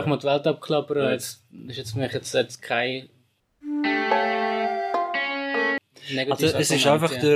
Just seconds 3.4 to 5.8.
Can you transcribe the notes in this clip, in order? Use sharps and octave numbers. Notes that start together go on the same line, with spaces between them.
D4
A3 G4
C#5 F5 G#5 A5
F4
C#4
A3 A#3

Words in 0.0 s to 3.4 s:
auch mal die Welt abklappern. Ja. Jetzt ist jetzt für mich jetzt, jetzt kein